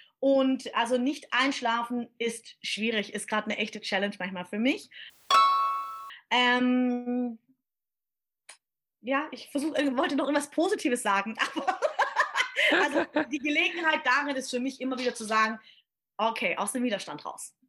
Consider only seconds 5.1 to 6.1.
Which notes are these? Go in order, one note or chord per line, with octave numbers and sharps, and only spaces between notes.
C#6 E6